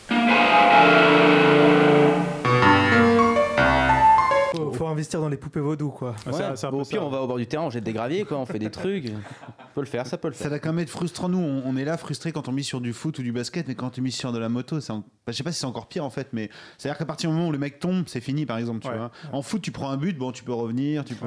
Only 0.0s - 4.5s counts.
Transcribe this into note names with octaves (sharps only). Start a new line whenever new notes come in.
A#3
B4 C5 F5 G#5 A#5
D3 F3 A#4 E5
B2
G2
A#3
C#6
D5
C2
A5
C6
C#5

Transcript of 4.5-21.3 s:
Faut, faut investir dans les poupées vaudou, quoi. Ouais, un bon, au pire, ça. on va au bord du terrain, on jette des graviers, quoi, on fait des trucs. Ça peut le faire, ça peut le Ça faire. doit quand même être frustrant. Nous, on, on est là frustré quand on mise sur du foot ou du basket, mais quand tu mises sur de la moto, c'est bah, je sais pas si c'est encore pire en fait, mais c'est-à-dire qu'à partir du moment où le mec tombe, c'est fini par exemple. Tu Ouais. vois. En foot, tu prends un but, bon, tu peux revenir, tu peux.